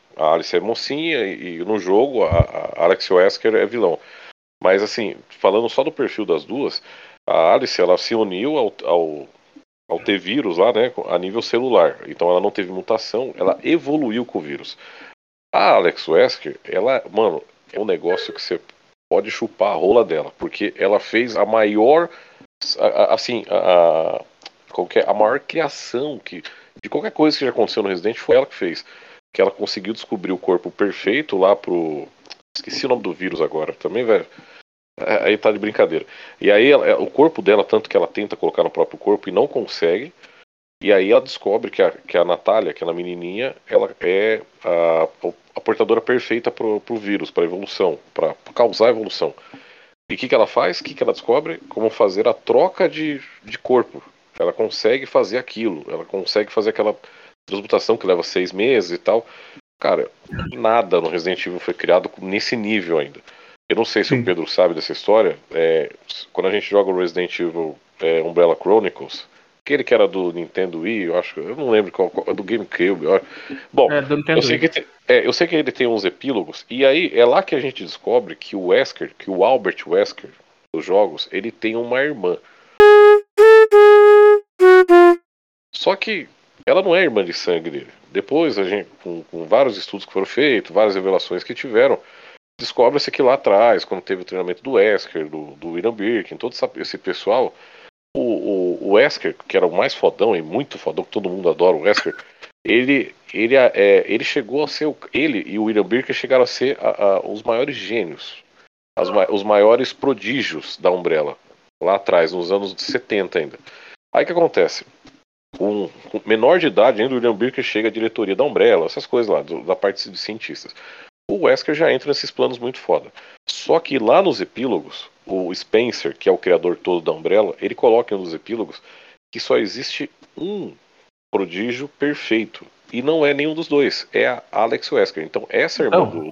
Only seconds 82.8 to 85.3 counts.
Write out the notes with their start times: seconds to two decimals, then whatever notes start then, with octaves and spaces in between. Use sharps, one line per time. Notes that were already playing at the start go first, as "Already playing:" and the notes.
Already playing: G#4
83.38 G#4
83.43 A4
83.72 G#4
84.60 F#4
84.89 F4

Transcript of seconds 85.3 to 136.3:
Só que ela não é irmã de sangue dele. Depois, a gente, com, com vários estudos que foram feitos, várias revelações que tiveram, descobre-se que lá atrás, quando teve o treinamento do Wesker, do, do William Birkin, todo esse pessoal, o, o, o Wesker, que era o mais fodão e muito fodão, que todo mundo adora o Wesker, ele, ele, é, ele chegou a ser, o, ele e o William Birkin chegaram a ser a, a, os maiores gênios, as, os maiores prodígios da Umbrella, lá atrás, nos anos 70 ainda. Aí que acontece? Com menor de idade, ainda o William Birkin chega à diretoria da Umbrella, essas coisas lá, do, da parte de cientistas o Wesker já entra nesses planos muito foda. Só que lá nos epílogos, o Spencer, que é o criador todo da Umbrella, ele coloca nos epílogos que só existe um prodígio perfeito. E não é nenhum dos dois, é a Alex Wesker. Então, essa irmã oh. do,